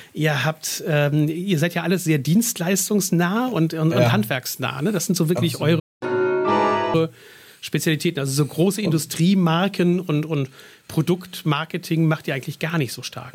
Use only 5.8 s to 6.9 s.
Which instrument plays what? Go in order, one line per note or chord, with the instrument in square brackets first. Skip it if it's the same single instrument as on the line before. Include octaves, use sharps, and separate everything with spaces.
[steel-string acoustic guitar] A2 C#3 D#4 [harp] F#4 F6
[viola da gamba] G#2 E4 B4 [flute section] G#4 A5 A#5 [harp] E5 D6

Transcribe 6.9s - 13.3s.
eure Spezialitäten. Also so große Industriemarken und, und Produktmarketing macht ihr eigentlich gar nicht so stark.